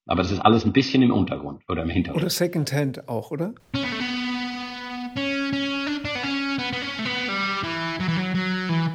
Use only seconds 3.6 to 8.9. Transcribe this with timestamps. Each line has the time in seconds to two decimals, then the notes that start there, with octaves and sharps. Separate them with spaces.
3.75 C#4
3.84 B3
3.93 A3
4.01 B3
5.16 C#4
5.53 C#4
5.87 D4
6.05 D4
6.15 B3
6.23 C#4
6.59 B3
6.73 B3
6.82 C#4
6.99 A3
7.05 B3
7.29 G3
7.63 E3
8.00 F#3
8.08 E3
8.16 F#3
8.34 F#3
8.69 E3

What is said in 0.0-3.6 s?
Aber das ist alles ein bisschen im Untergrund oder im Hintergrund. Oder Secondhand auch, oder?